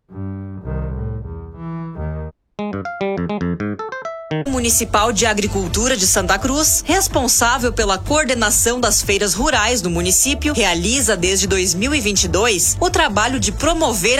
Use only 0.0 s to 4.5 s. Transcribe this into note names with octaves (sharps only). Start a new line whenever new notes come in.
G2
C2 D#3
A2
E2
E3
D#2 D#3
G#3
G2
F5
G3
F2
G#3
F2
G#2
A4
C5
E5
D#3